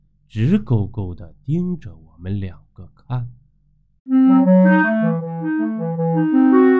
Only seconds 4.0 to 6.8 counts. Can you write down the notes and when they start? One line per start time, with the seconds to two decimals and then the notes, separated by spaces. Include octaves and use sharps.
4.09 C4
4.27 F#3
4.46 F#3
4.64 D#4
4.84 A3
5.02 E3
5.21 E3
5.39 D#4
5.59 A3
5.77 E3
5.96 E3
6.15 D#4
6.33 C4
6.52 F#4